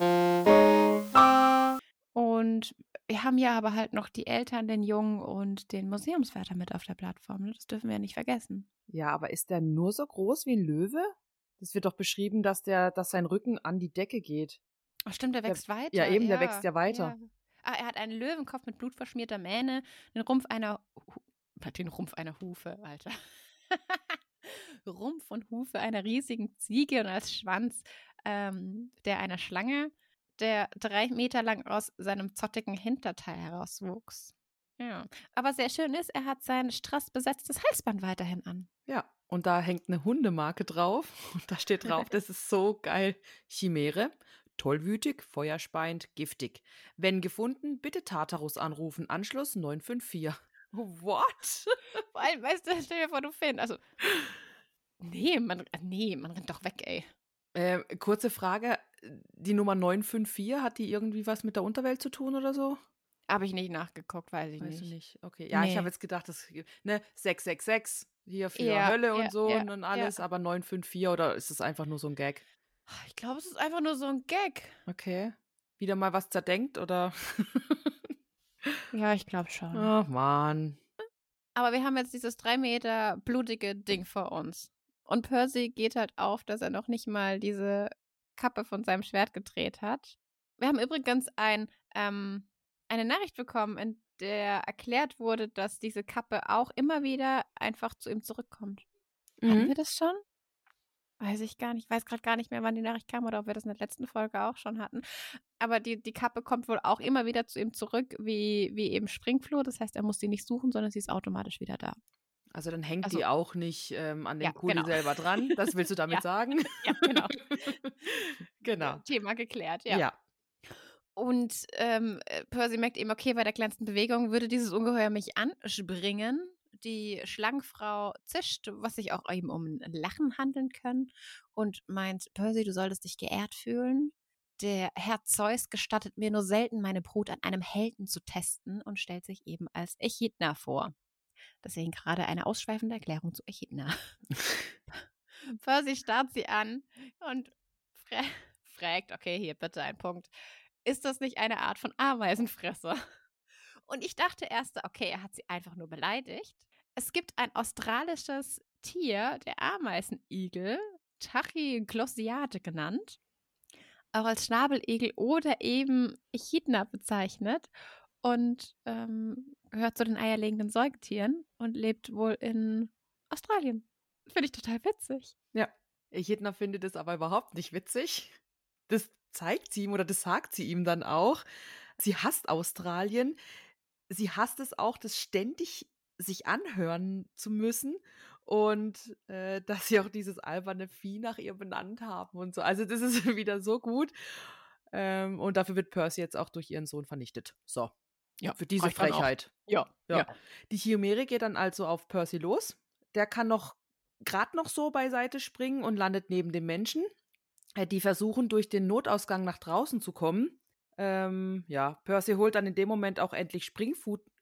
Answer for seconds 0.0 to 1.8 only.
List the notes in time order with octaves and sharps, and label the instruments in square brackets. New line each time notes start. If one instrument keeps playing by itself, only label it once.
[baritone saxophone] F3
[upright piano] G#3 C#5 [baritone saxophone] D#4
[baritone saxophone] C4 [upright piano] D6 E6